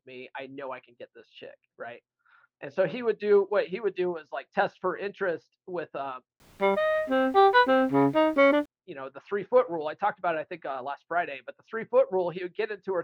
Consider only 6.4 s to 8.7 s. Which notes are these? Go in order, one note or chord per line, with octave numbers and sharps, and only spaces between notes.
G3
D#5
C4
G4
B4
C4
C#3
D#4
C#4
D4